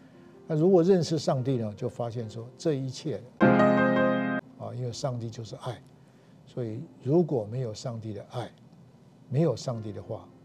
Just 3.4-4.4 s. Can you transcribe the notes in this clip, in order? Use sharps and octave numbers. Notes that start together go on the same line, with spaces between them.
C3 F3 G#3 F4 C5
D#5
C5
C5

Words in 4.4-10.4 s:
啊，因为上帝就是爱，所以如果没有上帝的爱，没有上帝的话，